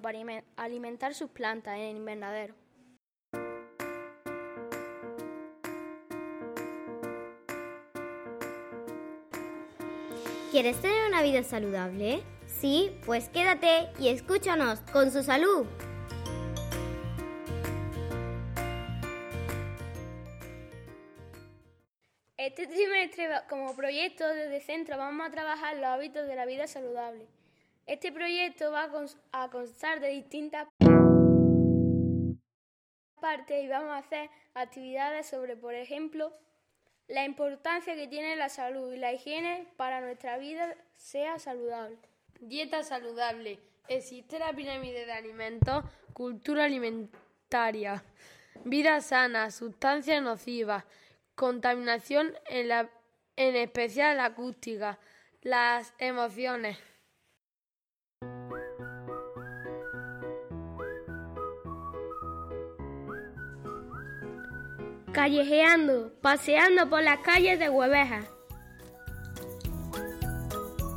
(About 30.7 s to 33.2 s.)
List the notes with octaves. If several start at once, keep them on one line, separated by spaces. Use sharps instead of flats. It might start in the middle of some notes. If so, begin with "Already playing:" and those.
F#2 B2 E3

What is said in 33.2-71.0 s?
partes y vamos a hacer actividades sobre, por ejemplo, la importancia que tiene la salud y la higiene para nuestra vida sea saludable. Dieta saludable. Existe la pirámide de alimentos, cultura alimentaria, vida sana, sustancias nocivas, contaminación en, la, en especial la acústica, las emociones. Callejeando, paseando por las calles de Hueveja.